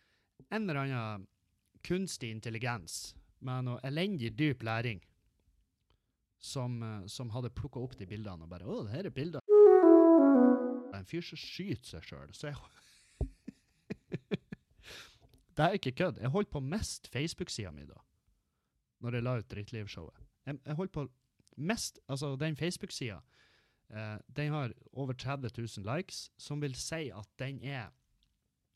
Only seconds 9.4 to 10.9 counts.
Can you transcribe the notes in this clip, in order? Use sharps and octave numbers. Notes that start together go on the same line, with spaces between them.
G#4
F#4
E4
C#4
B3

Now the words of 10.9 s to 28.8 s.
av en fyr som skyter seg sjøl'. Så jeg Det er ikke kødd. Jeg holdt på mest Facebook-sida mi da, når jeg la ut Drittlivshowet. Jeg, jeg holdt på mest, altså Den Facebook-sida eh, den har over 30 000 likes, som vil si at den er